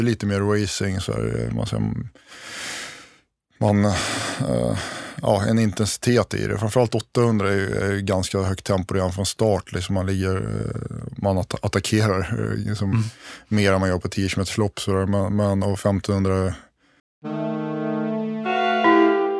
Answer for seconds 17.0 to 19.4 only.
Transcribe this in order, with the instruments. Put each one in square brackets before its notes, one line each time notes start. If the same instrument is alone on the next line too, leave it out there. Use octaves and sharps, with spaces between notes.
[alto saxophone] D#3 [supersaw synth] A3
[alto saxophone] F#4 [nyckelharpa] B4 F5
[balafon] E4 [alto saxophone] G4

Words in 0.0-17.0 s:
lite mer racing. Så här, man, så man, uh, ja, en intensitet i det. Framförallt 800 är, är ganska högt tempo redan från start. Liksom man, ligger, uh, man att attackerar uh, liksom, mm. mer än man gör på 10 km lopp. Men, men, och 1500